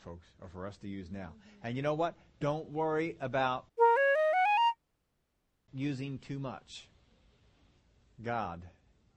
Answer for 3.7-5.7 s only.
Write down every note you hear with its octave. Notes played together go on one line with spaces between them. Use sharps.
A#4
C#5
D#5
F#5
G#5
A#5